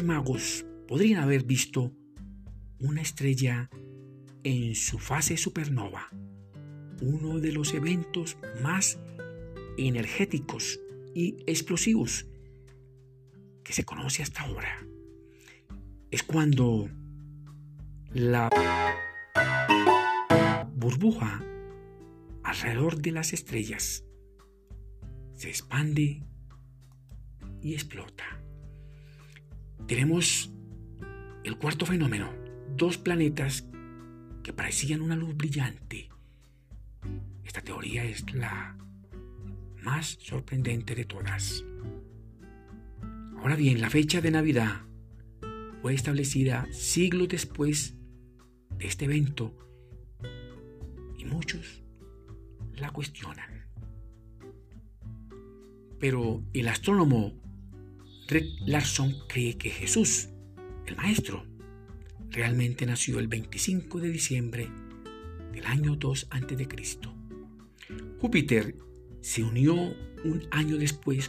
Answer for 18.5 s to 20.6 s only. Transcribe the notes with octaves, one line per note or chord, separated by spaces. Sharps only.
F2 G#4
A#6
C2 F#6 B6
G#2 A#5 E7 F#7
F#4 A5 B5
C#2 A2 E3 E5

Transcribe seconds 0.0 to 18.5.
Magos podrían haber visto una estrella en su fase supernova, uno de los eventos más energéticos y explosivos que se conoce hasta ahora. Es cuando la